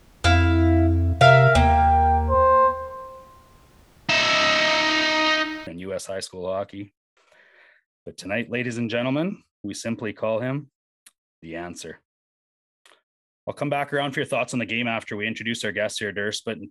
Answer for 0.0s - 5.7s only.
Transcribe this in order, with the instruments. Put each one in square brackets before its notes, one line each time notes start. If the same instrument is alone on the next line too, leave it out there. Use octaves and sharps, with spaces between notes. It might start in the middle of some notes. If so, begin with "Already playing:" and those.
[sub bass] F2 [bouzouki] E4 E5 F5
[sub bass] C3 [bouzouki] A#4 E5 F5
[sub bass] D#2 [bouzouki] A#3 [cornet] G5
[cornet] C5
[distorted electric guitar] D#4 E5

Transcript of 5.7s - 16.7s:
in U.S. high school hockey, but tonight, ladies and gentlemen, we simply call him the answer. I'll come back around for your thoughts on the game after we introduce our guest here, Durst. But in